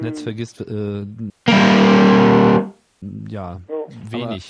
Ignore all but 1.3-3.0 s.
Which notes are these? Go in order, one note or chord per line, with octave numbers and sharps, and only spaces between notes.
G3 A#3